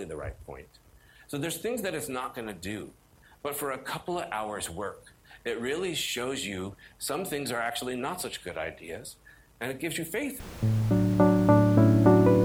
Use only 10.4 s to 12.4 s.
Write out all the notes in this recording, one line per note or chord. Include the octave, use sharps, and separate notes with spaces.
A2
F#3 D4
F#3 D4
A2 D4
A2 C#4 E4
F#3 D4 F#4
B4